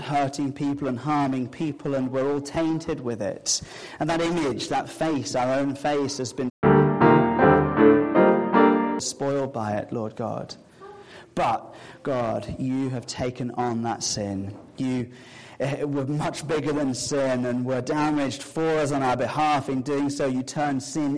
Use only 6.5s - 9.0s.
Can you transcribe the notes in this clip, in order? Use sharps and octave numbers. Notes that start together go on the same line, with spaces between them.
D2 D3 G3 A#3
F2 C3 D#3 A#3 F4
D#2 D3 G3 C4
A2 A3 D4 A4
G3 A#3 F4 C5 D#5
G3 A#3 D4 A4 D5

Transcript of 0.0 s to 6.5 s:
hurting people and harming people, and we're all tainted with it. And that image, that face, our own face, has been